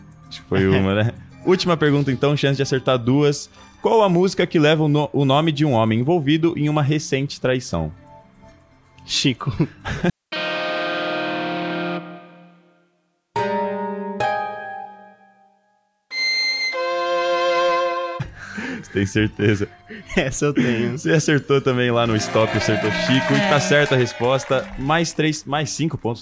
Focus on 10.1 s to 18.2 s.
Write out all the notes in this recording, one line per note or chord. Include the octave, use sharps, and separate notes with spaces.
F3 D#4
G3 G#3 A#5
D#5 G5 G#5
C7
F4 C5